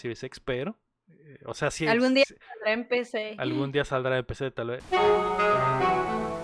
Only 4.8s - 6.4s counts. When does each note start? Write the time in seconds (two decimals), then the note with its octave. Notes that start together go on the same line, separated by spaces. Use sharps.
4.92 F#4
4.96 F#3 G#3 G#4
5.25 F#3
5.38 G#3 G#4
5.52 C3
5.80 E3 F#3 F#4
6.08 E3 A3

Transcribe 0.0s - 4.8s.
Series X, pero. eh, o sea. Algún día Saldrá en PC. algún día saldrá en PC, tal vez.